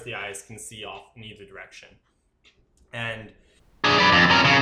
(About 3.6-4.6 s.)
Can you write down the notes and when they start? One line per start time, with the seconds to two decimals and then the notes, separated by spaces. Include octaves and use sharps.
3.84 D4 G#4
3.98 B4 D5
4.12 F2
4.31 C#4 A#4
4.45 C#3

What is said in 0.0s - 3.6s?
the eyes can see off in either direction. And